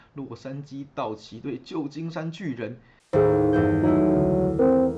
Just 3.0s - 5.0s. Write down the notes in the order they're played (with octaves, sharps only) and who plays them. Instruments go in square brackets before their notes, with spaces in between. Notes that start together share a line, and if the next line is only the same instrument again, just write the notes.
[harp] D#2 A2 [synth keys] G#4 C5
[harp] E2 G2 G6
[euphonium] F#3 [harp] A3 E4 G#4 [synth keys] D#4
[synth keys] C#2 D3
[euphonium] C4 [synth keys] A#4